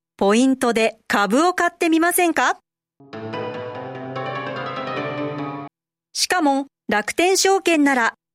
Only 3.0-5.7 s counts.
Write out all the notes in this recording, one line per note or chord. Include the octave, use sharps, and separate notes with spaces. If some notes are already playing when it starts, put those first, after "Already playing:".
Already playing: C#3
A2
B2 B4
B2
C3
C3
C4 C#5
D5
C#3 C#5
C5
B3 F5
E5
C3 E5
D#5
D3 D5
D3
C#3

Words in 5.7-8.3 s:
しかも、楽天証券なら、